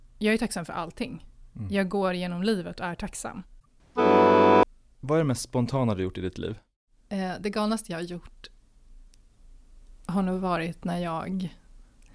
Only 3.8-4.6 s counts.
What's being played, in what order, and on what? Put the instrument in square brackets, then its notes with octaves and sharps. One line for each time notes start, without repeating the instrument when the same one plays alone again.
[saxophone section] G2 F#3 B3 E4 A4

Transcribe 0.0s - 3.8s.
jag är tacksam för allting. Mm. Jag går genom livet och är tacksam.